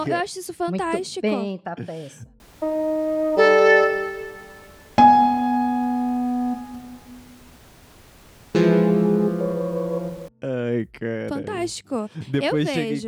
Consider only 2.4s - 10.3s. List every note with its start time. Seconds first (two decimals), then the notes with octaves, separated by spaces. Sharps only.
2.62 D#4
3.37 G3 A4
4.98 B3 G#5
8.55 E3 F3 G#3 G#4
9.41 B4 C#5